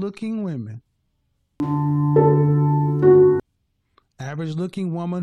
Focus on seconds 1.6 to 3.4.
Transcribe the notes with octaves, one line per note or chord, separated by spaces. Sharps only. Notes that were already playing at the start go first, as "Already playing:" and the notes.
Already playing: D3
A4
F#4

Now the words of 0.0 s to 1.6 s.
looking women,